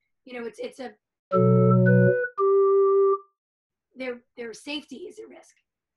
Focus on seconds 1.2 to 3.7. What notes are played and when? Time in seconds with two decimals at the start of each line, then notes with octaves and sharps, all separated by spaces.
1.33 B2 F#3 A4
1.86 B4
2.39 G4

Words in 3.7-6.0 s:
their, their safety is at risk?